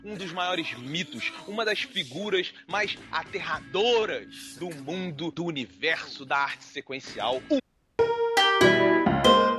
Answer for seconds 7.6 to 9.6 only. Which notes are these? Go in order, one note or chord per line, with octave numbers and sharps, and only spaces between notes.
A#4
G4
B2 E3 G3 E4
C#2
G#3 A#3 C5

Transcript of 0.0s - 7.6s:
um dos maiores mitos, uma das figuras mais aterradoras do mundo, do universo da arte sequencial. O